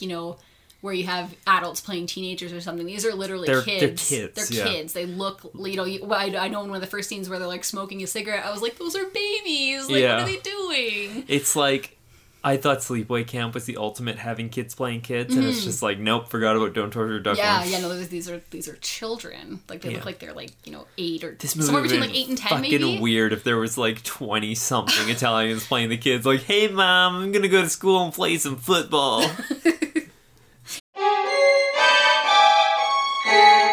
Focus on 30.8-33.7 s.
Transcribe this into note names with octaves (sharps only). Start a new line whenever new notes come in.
G4 G#4
C#5 C7
D5 D#5 A5 B5 G6 C#7
E5 G5 G#5 D6
C#6
A3 G#4 B6 C#7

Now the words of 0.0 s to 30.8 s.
you know where you have adults playing teenagers or something. These are literally They're- they're kids. kids, They're yeah. kids. They look, you know. you- I, I know in one of the first scenes where they're like smoking a cigarette. I was like, those are babies. Like, Yeah. what are they doing? It's like. I thought Sleepaway Camp was the ultimate having kids playing kids, and it's just like, nope, forgot about Don't Torture Duckling. Mm-hmm. Yeah, yeah. No, these are these are children. Like they Yeah. look like they're like you know eight or This movie somewhere between like eight and ten, fucking maybe. weird if there was like twenty something Italians playing the kids. Like, hey mom, I'm gonna go to school and play some football. it's